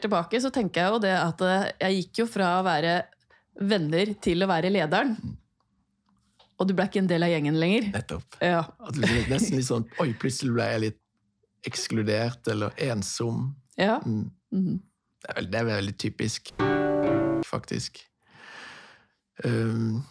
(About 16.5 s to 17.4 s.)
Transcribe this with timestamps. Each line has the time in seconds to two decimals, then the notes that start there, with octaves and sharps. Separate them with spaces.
16.59 D3 D4 F#4 G4
17.03 A2 C#3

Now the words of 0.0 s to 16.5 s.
tilbake, så tenker jeg jo det at eh, jeg gikk jo fra å være venner til å være lederen. Og du ble ikke en del av gjengen lenger. Nettopp. Ja. At du ble nesten litt sånn Oi, plutselig ble jeg litt ekskludert eller ensom. ja. Mm. Mhm. Det er, veldig, det er veldig typisk,